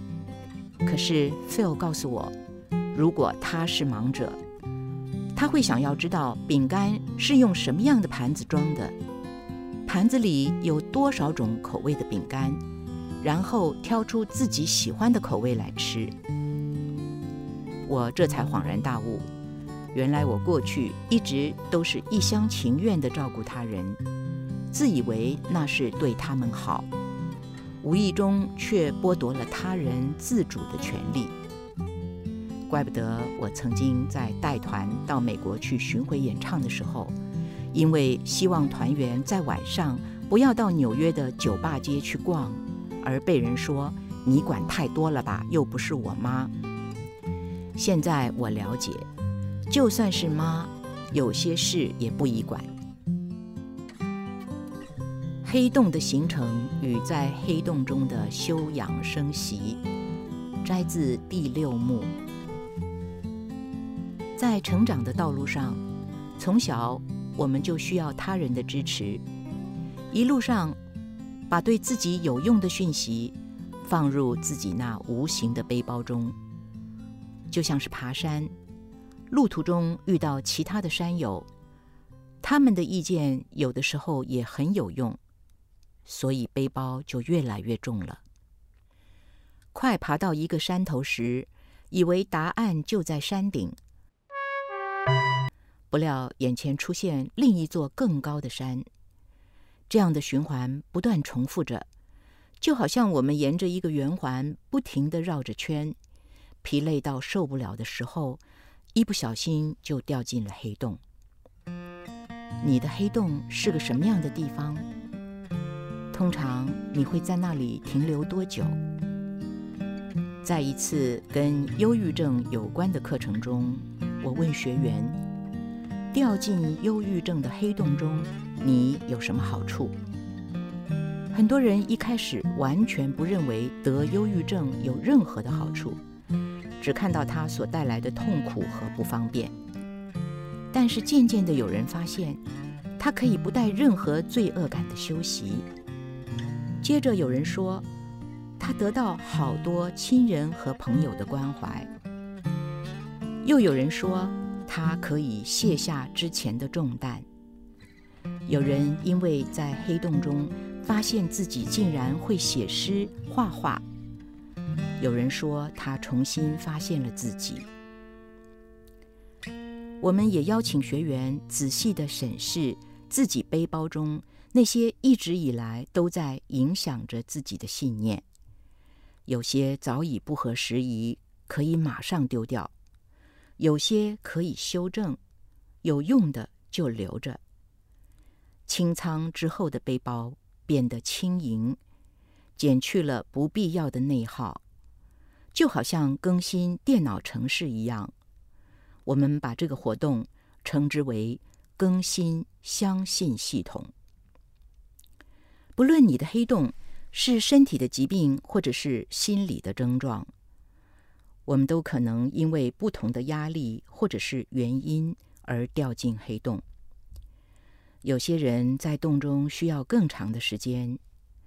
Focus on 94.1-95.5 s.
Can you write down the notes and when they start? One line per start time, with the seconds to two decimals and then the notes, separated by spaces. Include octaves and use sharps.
94.32 C#5
94.70 G4
95.07 C3 B5